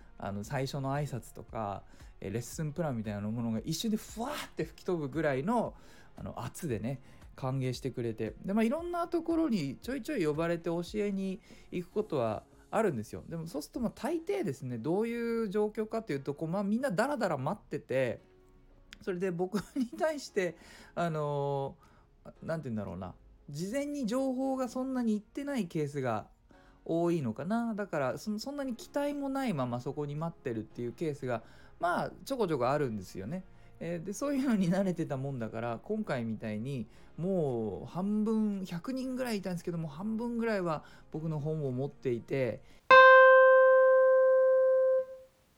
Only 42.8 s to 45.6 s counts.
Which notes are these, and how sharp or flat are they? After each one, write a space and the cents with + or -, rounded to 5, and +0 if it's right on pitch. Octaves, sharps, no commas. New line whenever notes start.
C5 -5